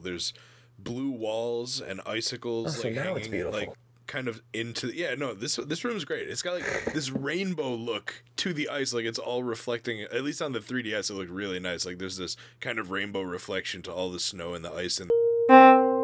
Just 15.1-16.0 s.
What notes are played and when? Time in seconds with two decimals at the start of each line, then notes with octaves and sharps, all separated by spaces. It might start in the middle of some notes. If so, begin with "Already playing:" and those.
Already playing: A#4
15.50 C4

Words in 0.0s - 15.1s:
There's blue walls and icicles, Oh, so like now it's hanging, beautiful. like kind of into. Yeah, no, this this room's great. It's got like this rainbow look to the ice, like it's all reflecting. At least on the 3ds, it looked really nice. Like there's this kind of rainbow reflection to all the snow and the ice in